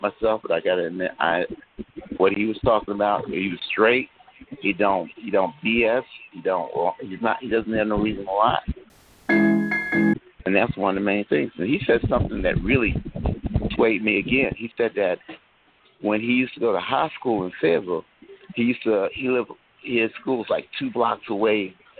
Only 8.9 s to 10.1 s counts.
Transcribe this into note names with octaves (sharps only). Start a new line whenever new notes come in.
E3 G#3 C#4 E4 G#6 C7
G#6 C7
E3 G#3 C#4 E4 G#6 C7